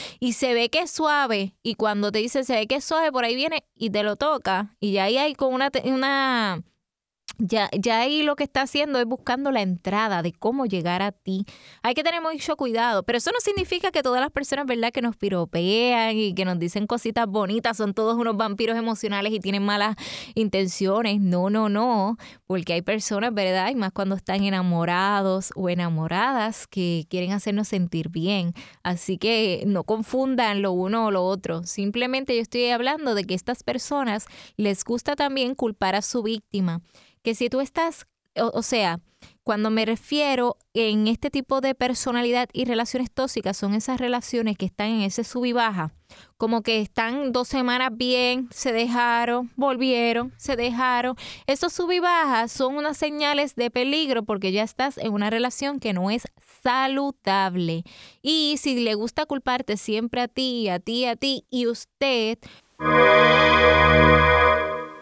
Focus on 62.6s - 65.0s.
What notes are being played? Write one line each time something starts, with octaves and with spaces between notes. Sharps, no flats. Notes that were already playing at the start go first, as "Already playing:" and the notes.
D#2 B4 D#5 C6 D6 G#6